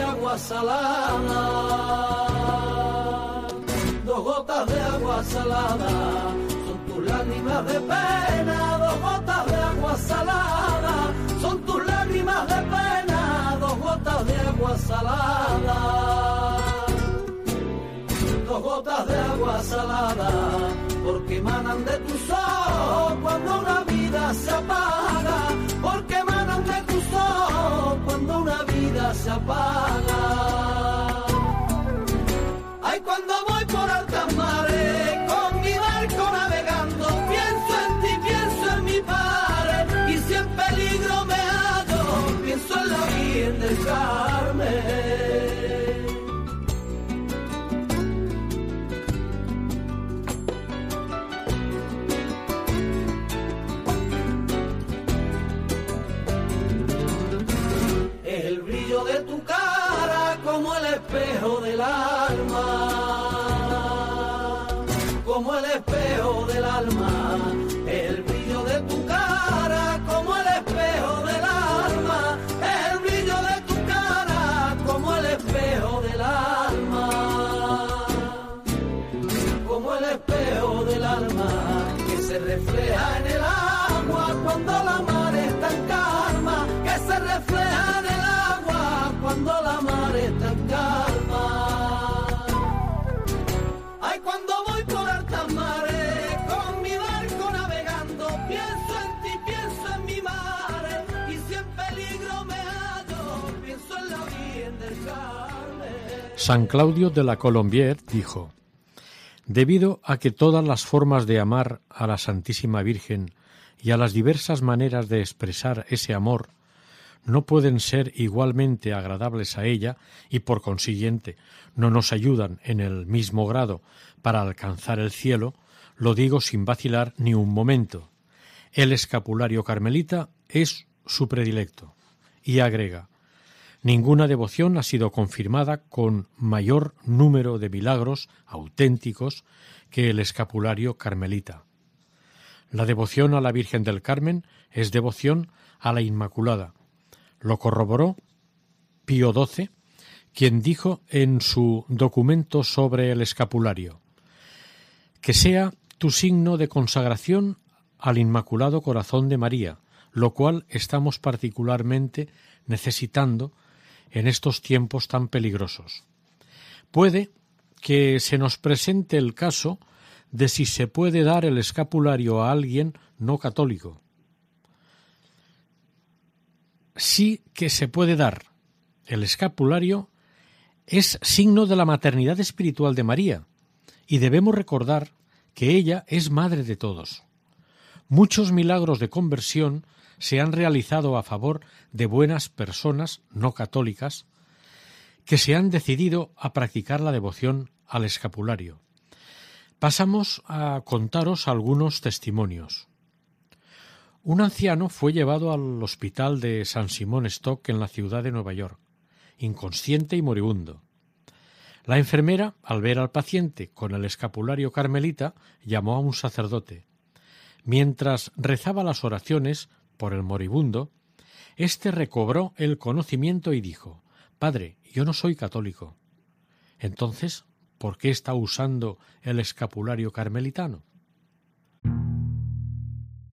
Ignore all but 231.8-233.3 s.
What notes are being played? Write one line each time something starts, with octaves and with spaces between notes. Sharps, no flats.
D#2 A#2